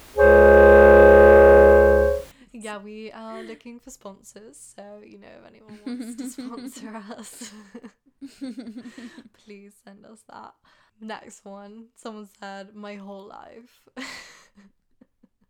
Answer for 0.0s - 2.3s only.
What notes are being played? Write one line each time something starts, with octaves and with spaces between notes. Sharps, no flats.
C#2 G#4 C5 C#5